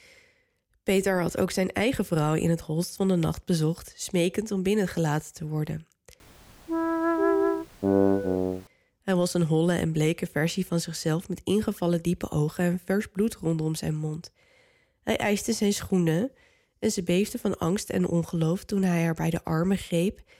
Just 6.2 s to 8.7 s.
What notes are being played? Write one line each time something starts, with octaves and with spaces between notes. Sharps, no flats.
E4
G4
G2 B4
F#2